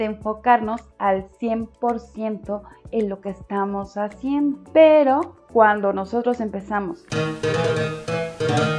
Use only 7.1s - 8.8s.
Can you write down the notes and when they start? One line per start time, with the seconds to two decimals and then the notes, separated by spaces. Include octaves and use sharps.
7.12 D#3
7.43 D#3
7.54 E3
7.64 D#3
7.76 D#3
8.08 E3
8.40 D#3
8.49 D3
8.57 D#3